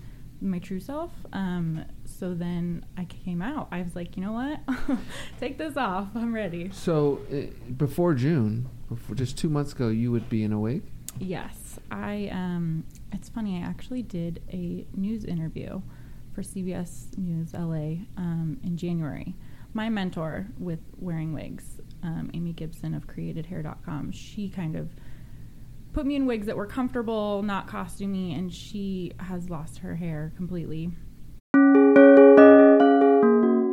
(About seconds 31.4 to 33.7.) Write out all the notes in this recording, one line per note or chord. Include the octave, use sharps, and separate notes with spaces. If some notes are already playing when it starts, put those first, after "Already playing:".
C#4
G#4
C#4 C#5
G#4
C#4 D#5
G#4
C#4 F5
G#4
A#3
C#4 F#4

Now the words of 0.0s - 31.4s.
my true self. Um, so then I came out. I was like, you know what? Take this off. I'm ready. So uh, before June, before just two months ago, you would be in a wig. Yes, I. Um, it's funny. I actually did a news interview for CBS News LA um, in January. My mentor with wearing wigs, um, Amy Gibson of CreatedHair.com, she kind of put me in wigs that were comfortable, not costumey, and she has lost her hair completely.